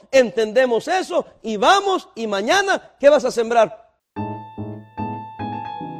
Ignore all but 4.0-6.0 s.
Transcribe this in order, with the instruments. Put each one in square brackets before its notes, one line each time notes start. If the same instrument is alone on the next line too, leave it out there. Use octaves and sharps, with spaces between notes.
[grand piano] A2 G#3 D#4 [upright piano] A5
[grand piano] A2 G#3 D#4
[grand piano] A2 G#3 B3 D#4 [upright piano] A5
[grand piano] A2 G#3 B3 D#4 [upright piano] G#5
[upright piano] A5
G#5
[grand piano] C#3 E3 B3 D#4 F#4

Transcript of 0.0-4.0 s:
entendemos eso y vamos y mañana, ¿qué vas a sembrar?